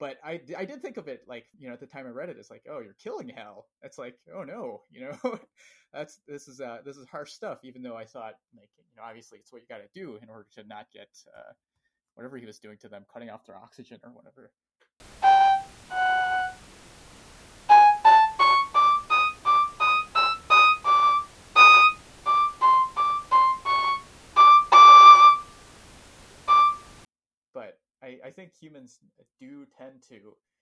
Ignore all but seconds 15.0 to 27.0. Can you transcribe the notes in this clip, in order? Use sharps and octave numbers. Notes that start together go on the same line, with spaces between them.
G5
F#5
G#5
A5
C#6
D6
D#6
D6
D#6
E6
D#6
D6
D#6
D6
C6
D6
C6
C#6
D6
D6
D6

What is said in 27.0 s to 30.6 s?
But I, I think humans do tend to.